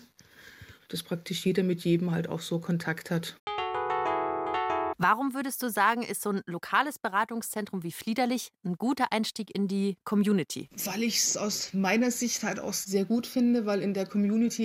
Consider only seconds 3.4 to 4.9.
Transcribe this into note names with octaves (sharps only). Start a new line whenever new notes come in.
G#4
F#4 A4
G#4 B4
F#4 A4
E4 G#4
G#4
F#4 A4
E4 G#4